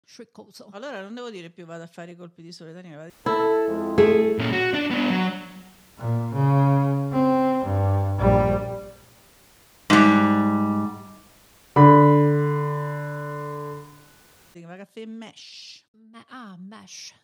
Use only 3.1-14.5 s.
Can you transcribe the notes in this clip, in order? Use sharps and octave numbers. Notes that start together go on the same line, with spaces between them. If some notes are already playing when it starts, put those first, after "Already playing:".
E4 A4
F2 G#3
A3 G#4
A#2 C#4
F#4
D4 D5
B3 D4
F#3
A#2
C#3
C4
G2
A#1 G3
G#2 G3
D3 B5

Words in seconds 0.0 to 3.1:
Chicoso. Allora non devo dire più vado a fare i colpi di sole, Daniele, vado a